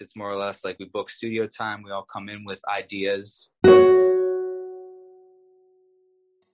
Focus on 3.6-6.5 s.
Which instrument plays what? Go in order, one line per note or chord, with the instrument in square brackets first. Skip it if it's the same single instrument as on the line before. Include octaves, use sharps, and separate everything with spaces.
[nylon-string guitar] F#4 C#5